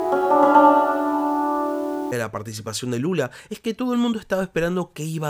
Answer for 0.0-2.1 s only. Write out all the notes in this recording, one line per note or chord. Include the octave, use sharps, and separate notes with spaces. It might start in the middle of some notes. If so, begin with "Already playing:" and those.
Already playing: E4 F#4 G#4
C#4
D4
C#4
D4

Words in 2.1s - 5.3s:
de la participación de Lula es que todo el mundo estaba esperando qué iba